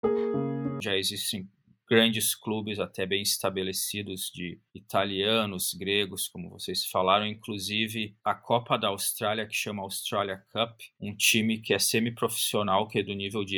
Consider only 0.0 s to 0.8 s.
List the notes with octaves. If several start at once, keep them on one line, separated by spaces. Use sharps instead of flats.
A#3 G#4
C#3
C#4